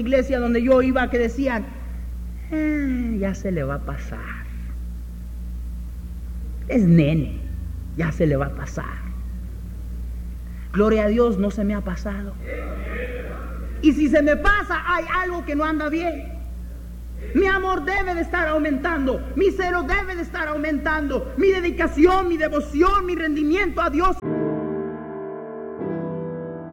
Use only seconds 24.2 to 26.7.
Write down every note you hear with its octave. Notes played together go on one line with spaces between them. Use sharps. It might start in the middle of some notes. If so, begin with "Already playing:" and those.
D#2 D#3 A3 E4 A4
G2 E3 B3 E4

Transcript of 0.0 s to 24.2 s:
la iglesia donde yo iba que decían, eh, ya se le va a pasar. Es nene, ya se le va a pasar. Gloria a Dios, no se me ha pasado. Y si se me pasa, hay algo que no anda bien. Mi amor debe de estar aumentando, mi celo debe de estar aumentando, mi dedicación, mi devoción, mi rendimiento a Dios